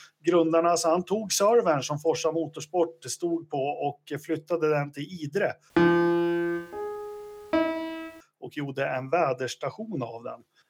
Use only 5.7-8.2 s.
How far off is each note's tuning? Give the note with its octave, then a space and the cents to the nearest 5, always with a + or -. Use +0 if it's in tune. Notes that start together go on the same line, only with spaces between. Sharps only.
F3 -35
G#4 +5
E4 -30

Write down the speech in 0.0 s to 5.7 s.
grundarna. Så han tog servern som Forsa Motorsport stod på och flyttade den till Idre